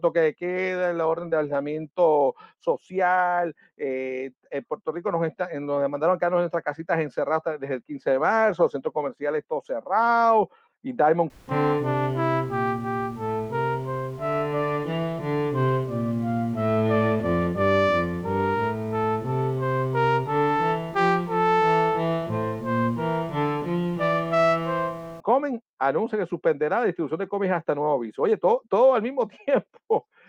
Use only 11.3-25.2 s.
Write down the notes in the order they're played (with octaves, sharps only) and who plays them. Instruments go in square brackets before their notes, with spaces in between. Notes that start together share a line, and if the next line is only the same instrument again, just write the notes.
[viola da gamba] D3 [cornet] C4
[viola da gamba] C3 [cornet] D4
[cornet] E4
[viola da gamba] A#2 [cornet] G4
[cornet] G4
[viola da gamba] A2 [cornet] A4
[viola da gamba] C3 [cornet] A#4
[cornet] C5
[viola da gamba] D3 [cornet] E5
[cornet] D5
[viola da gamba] E3
D3
[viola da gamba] C3 [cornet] C5
[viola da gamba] A#2 [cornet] D5
[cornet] F5
[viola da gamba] A2 [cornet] E5
[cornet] D5
[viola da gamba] F2 [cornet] D5
[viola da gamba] G2 [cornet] D5
[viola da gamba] F2
[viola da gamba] G2 [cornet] A#4
[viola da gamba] A2
[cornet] A4
[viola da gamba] C3 [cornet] A4
[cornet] C5
A#4
[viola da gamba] D3 [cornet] A4
[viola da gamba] E3
[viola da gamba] F3 [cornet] G4
[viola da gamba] F3 [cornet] A4
[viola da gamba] E3
E3
[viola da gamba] A2 [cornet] C5
[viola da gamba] A#2 [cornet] C5
[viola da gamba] E3 [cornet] A#4
[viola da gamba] D3 [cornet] A4
[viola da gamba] F3
[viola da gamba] E3 [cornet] D5
[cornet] E5
C5